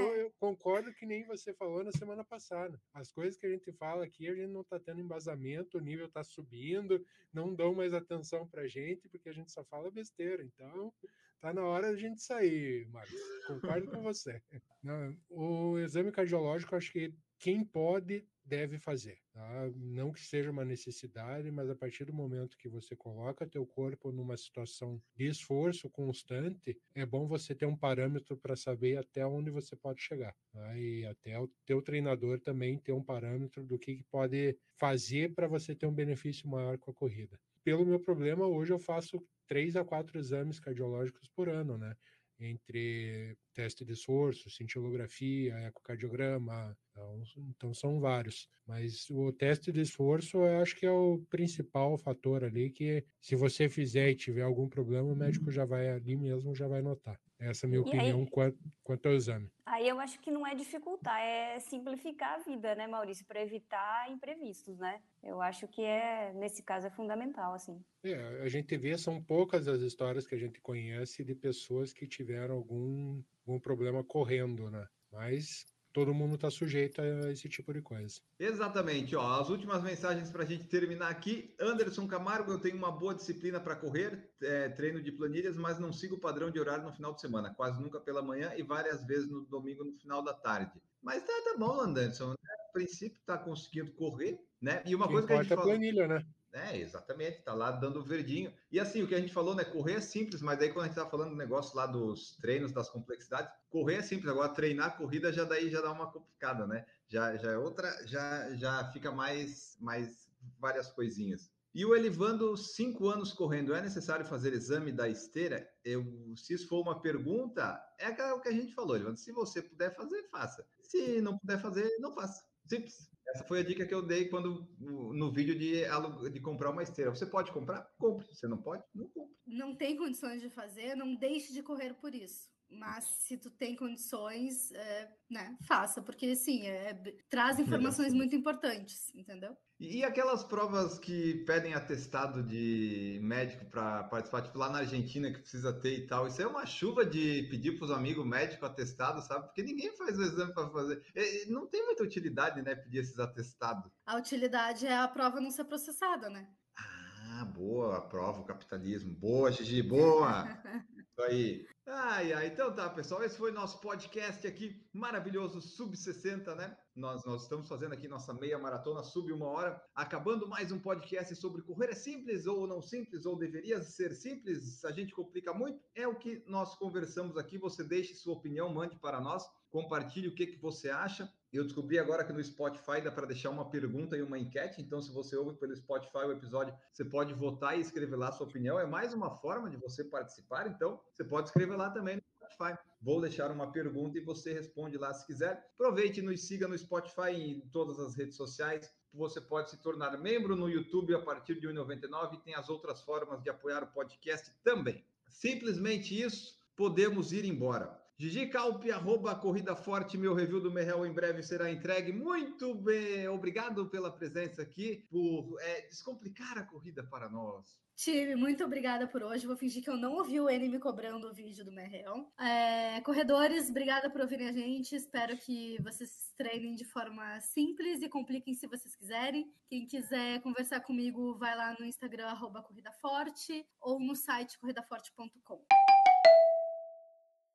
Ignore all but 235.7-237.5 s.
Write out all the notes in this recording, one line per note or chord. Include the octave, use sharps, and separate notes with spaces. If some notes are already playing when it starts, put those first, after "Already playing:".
G5
G5
F#5
E5